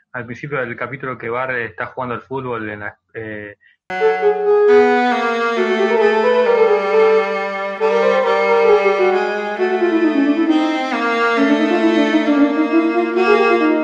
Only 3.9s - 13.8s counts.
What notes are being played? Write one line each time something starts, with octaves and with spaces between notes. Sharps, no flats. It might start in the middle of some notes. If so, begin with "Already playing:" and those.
Already playing: F#3
A4
G#4
G#4
B3
A#3
A3 F#4
F#4
G4
A#4
A4
A3 G#4
A4
B4
B4
G3 A#4
A4
G#4
A4
G3 A4
A#4
C5
C5
G3 A#4
A#4
A4
G#4
G4
F#4
G#3
A3 F#4
F#4
F4
E4
D#4
C#4
D4
E4
C4 D#4
A#3
A3 C#4
D4
D#4
F4
E4
D4
D#4
A#3 D4
C#4
D4
D#4
E4
F4
A#3 F#4
G#4
G4
F4
D#4